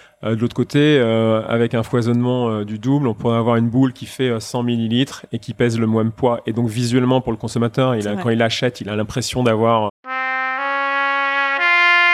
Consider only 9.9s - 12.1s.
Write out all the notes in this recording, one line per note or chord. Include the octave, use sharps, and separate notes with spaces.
C4
C#4
F4